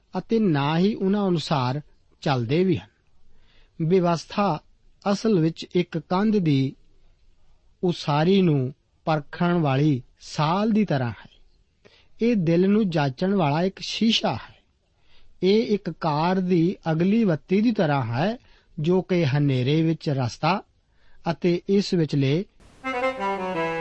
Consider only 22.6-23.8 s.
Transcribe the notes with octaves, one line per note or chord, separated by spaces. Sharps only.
C4
B3
C4
G3
F#3
E3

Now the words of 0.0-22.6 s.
ਅਤੇ ਨਾ ਹੀ ਉਹਨਾਂ ਅਨੁਸਾਰ ਚੱਲਦੇ ਵੀ ਹਨ। ਵਿਵਸਥਾ ਅਸਲ ਵਿੱਚ ਇੱਕ ਕੰਧ ਦੀ ਉਸਾਰੀ ਨੂੰ ਪਰਖਣ ਵਾਲੀ ਸਾਲ ਦੀ ਤਰ੍ਹਾਂ ਹੈ। ਇਹ ਦਿਲ ਨੂੰ ਜਾਂਚਣ ਵਾਲਾ ਇੱਕ ਸ਼ੀਸ਼ਾ ਹੈ। ਇਹ ਇੱਕ ਕਾਰ ਦੀ ਅਗਲੀ ਬੱਤੀ ਦੀ ਤਰ੍ਹਾਂ ਹੈ ਜੋ ਕਿ ਹਨੇਰੇ ਵਿੱਚ ਰਸਤਾ ਅਤੇ ਇਸ ਵਿਚਲੇ